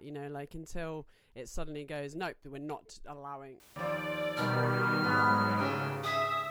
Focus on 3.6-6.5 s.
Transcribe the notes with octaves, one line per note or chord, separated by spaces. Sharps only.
D#2 F3 D5
B2 D#3 G3 F6
G#2 F#3 B3
C#3 A3 D4 G4
G#4 E5 D#6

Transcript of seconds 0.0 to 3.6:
You know, like until it suddenly goes, nope, we're not allowing.